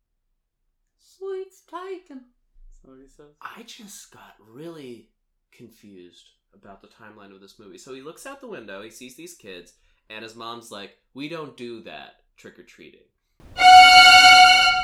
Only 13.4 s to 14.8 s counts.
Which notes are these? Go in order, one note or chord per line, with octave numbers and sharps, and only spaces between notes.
F#5 F6 F#6